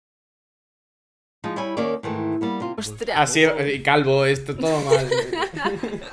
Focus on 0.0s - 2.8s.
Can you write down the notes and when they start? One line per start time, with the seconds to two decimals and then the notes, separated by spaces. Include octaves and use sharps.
1.44 F3 G#3 D#4
1.56 G3 E4 C#5 G#5
1.77 D#2 D#3 A#3 C#4 C#5 D5
2.03 G#2 D#3 E3 A3
2.41 G3 A#3 B3
2.60 C3 F4